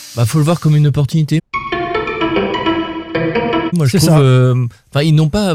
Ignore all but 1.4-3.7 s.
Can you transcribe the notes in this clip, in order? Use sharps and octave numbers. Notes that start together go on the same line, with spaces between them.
C#6
F4
A4
D6
E4
G2
B5
E4
E3
A#3
E4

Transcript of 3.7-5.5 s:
Moi, je trouve. euh, Enfin, ils n'ont pas.